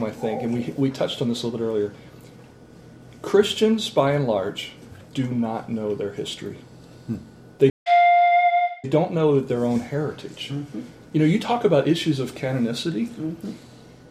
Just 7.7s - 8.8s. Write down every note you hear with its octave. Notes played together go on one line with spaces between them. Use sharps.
F5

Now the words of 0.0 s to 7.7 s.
I think, and we we touched on this a little bit earlier. Christians, by and large, do not know their history they